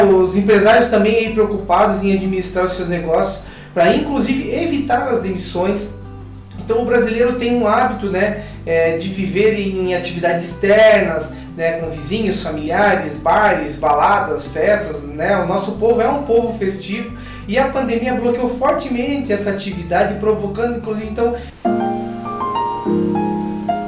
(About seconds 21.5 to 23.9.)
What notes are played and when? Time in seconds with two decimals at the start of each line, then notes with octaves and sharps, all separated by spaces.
21.65 A#2 G#3 F5
21.80 G5
22.25 D6
22.40 C6
22.55 A#5
22.85 G#2 F3 A#3
23.15 G#5
23.69 F5